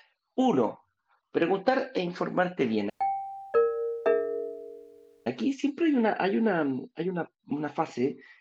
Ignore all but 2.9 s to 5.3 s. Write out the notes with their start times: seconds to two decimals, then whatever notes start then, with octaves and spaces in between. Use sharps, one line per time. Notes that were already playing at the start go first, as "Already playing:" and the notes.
3.01 G5
3.54 A#4 D5
4.06 D4 G#4 A#4 E5